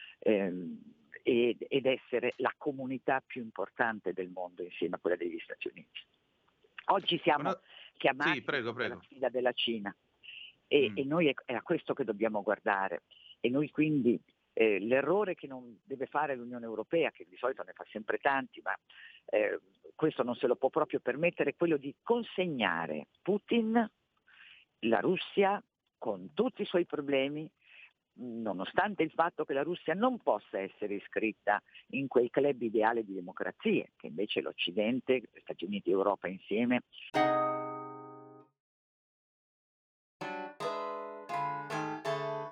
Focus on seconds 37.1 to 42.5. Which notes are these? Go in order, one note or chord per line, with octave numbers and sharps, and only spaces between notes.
C3 D#4 G#4 D#5 F#5
F#3 G3 D4
G#3 D4 B4 E5 A#5
D3 G#3 F4 B5
G#2 D#3 A3 G4 G#5
D3 A3 G#4 B4 C#5 A5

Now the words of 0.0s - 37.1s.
ehm, ed, ed essere la comunità più importante del mondo insieme a quella degli Stati Uniti. Oggi siamo chiamati Sì, prego, prego. alla sfida della Cina e, e noi è, è a questo che dobbiamo guardare e noi quindi eh, l'errore che non deve fare l'Unione Europea, che di solito ne fa sempre tanti, ma eh, questo non se lo può proprio permettere, è quello di consegnare Putin, la Russia, con tutti i suoi problemi, nonostante il fatto che la Russia non possa essere iscritta in quel club ideale di democrazie, che invece l'Occidente, Stati Uniti e Europa insieme